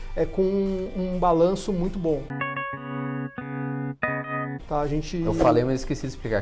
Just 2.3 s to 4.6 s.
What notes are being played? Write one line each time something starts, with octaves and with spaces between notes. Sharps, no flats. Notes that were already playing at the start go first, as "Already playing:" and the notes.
Already playing: C#3 B3
C#5
C#5
C#3 B3
C#3 B3
C#3 B3 D#5
D#5